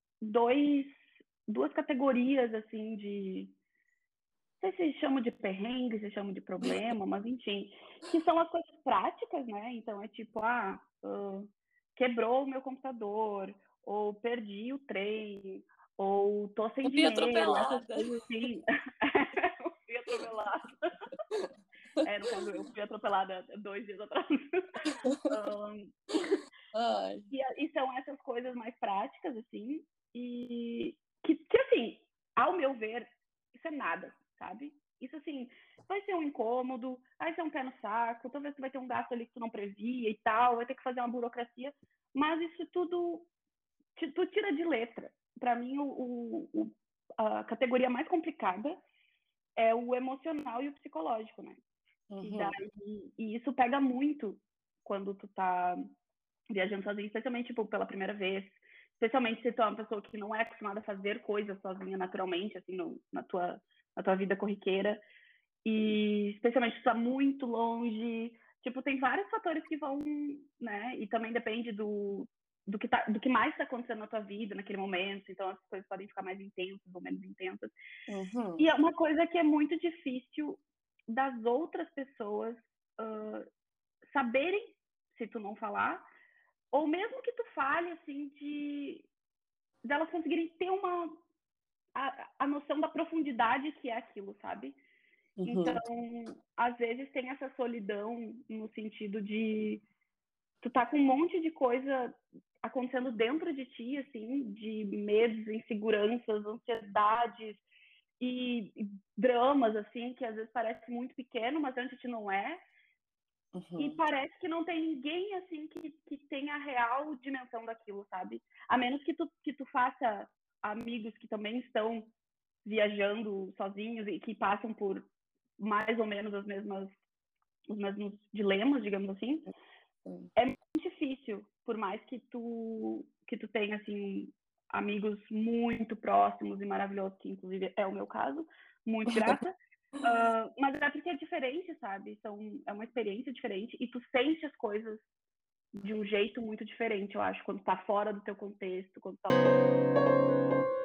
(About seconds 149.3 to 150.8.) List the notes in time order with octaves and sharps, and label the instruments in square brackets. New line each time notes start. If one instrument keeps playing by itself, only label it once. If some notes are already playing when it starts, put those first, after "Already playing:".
Already playing: [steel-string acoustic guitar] C#3 F#3 B3 D#4 [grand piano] C5
[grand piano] C5
C#5
C5
B4
C5